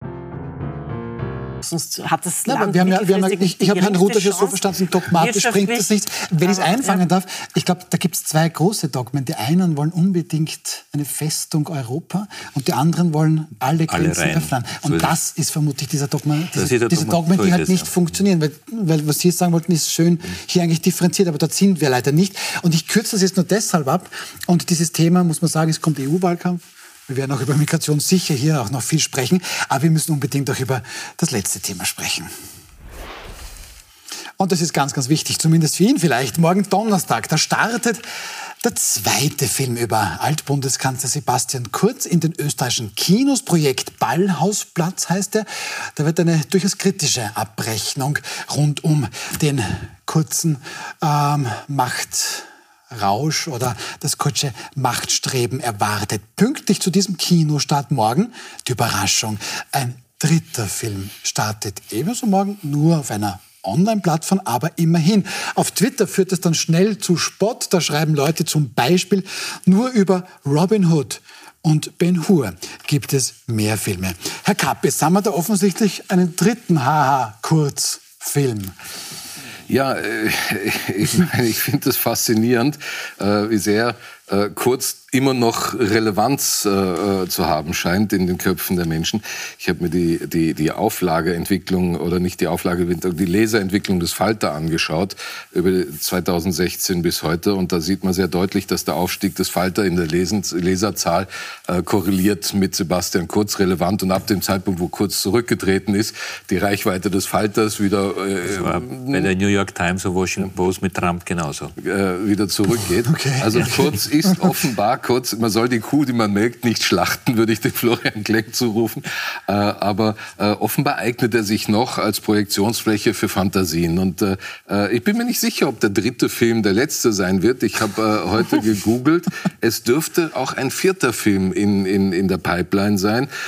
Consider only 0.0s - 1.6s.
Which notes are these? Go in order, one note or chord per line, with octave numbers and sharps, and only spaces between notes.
C2 C3 F3
F#1 E2 C3
D2 C#3 E3
A#2 F3 A#3
C2 A#2 G3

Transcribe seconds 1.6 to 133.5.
Sonst hat das Land ja, wir haben ja, wir haben ja, ich, ich habe Herrn Ruther so verstanden, dogmatisch bringt das nichts. Wenn ich es einfangen darf, ich glaube, da gibt es zwei große Dogmen. Die einen wollen unbedingt eine Festung Europa und die anderen wollen alle Grenzen alle öffnen. Und so das ist vermutlich dieser Dogma, diese, diese Dogmen, die halt nicht ja. funktionieren. Weil, weil was Sie jetzt sagen wollten, ist schön hier eigentlich differenziert, aber dort sind wir leider nicht. Und ich kürze das jetzt nur deshalb ab. Und dieses Thema, muss man sagen, es kommt EU-Wahlkampf. Wir werden auch über Migration sicher hier auch noch viel sprechen, aber wir müssen unbedingt auch über das letzte Thema sprechen. Und das ist ganz, ganz wichtig, zumindest für ihn vielleicht. Morgen Donnerstag, da startet der zweite Film über Altbundeskanzler Sebastian Kurz in den österreichischen Kinos. Projekt Ballhausplatz heißt er. Da wird eine durchaus kritische Abrechnung rund um den kurzen ähm, Macht. Rausch oder das kurzsche Machtstreben erwartet. Pünktlich zu diesem Kinostart morgen die Überraschung. Ein dritter Film startet ebenso morgen, nur auf einer Online-Plattform, aber immerhin. Auf Twitter führt es dann schnell zu Spott. Da schreiben Leute zum Beispiel nur über Robin Hood und Ben Hur gibt es mehr Filme. Herr Kapp, jetzt haben wir da offensichtlich einen dritten Haha-Kurzfilm. Ja, äh, ich, ich finde es faszinierend, äh, wie sehr äh, Kurz immer noch Relevanz äh, äh, zu haben scheint in den Köpfen der Menschen. Ich habe mir die, die, die Auflageentwicklung oder nicht die Auflageentwicklung, die Leserentwicklung des Falter angeschaut über 2016 bis heute und da sieht man sehr deutlich, dass der Aufstieg des Falter in der Lesens Leserzahl äh, korreliert mit Sebastian Kurz relevant und ab dem Zeitpunkt, wo Kurz zurückgetreten ist, die Reichweite des Falters wieder äh, das war bei der New York Times und Washington Post mit Trump genauso äh, wieder zurückgeht. Okay. Also Kurz ist offenbar kurz, man soll die Kuh, die man melkt, nicht schlachten, würde ich dem Florian Klenk zurufen. Äh, aber äh, offenbar eignet er sich noch als Projektionsfläche für Fantasien. Und äh, äh ich bin mir nicht sicher, ob der dritte Film der letzte sein wird. Ich habe äh, heute gegoogelt. Es dürfte auch ein vierter Film in, in, in der Pipeline sein.